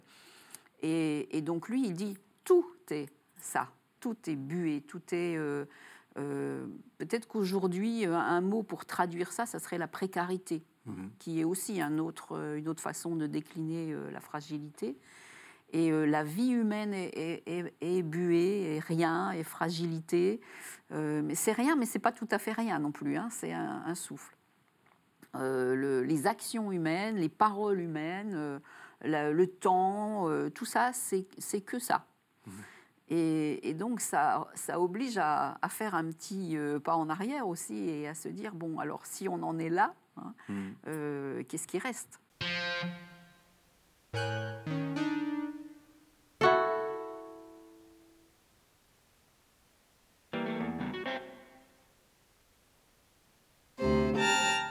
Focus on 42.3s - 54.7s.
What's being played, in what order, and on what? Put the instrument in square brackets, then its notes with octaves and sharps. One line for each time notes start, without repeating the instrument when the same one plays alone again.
[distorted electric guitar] F3
[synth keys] A2 A#4 C#5 G#5 F#6 G6
D#3 C#4
D4 D#4
[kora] E4 F#4 A4
[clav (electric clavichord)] E3 G3 [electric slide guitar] A#3
[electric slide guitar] A3 A#3
[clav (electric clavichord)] E2
[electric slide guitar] C#3 G3 B3
F#4
[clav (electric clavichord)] C4 [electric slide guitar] C#5 E5 G5
[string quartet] D2 C3 C5
G5 A5 A#5 F6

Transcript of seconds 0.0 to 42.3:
et, et donc, lui, il dit, tout est ça tout est bué, tout est... Euh, euh, peut-être qu'aujourd'hui, euh, un mot pour traduire ça, ça serait la précarité, mhm. qui est aussi un autre, une autre façon de décliner la fragilité. Et la vie humaine est, est, buée, est rien, est fragilité. mais c'est rien, mais c'est pas tout à fait rien non plus. Hein, c'est un, souffle. Le, les actions humaines, les paroles humaines, le temps, tout ça, c'est que ça. Mhm. Et, donc, ça, ça oblige à, faire un petit euh, pas en arrière aussi et à se dire, bon, alors si on en est là, hein, mmh. euh, qu'est-ce qui reste?